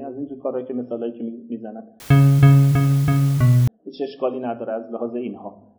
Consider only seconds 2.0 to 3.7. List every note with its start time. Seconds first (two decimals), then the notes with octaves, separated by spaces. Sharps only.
2.10 C#3
2.43 C#3
2.75 C#3
3.08 C#3
3.41 B2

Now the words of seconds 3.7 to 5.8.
هیچ اشکالی نداره از لحاظ اینها.